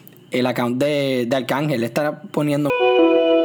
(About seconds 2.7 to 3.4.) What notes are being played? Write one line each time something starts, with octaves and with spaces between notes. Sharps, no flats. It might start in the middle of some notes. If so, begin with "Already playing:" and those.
Already playing: B4
F#4
E4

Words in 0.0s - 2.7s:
el account de, de Arcángel. Está poniendo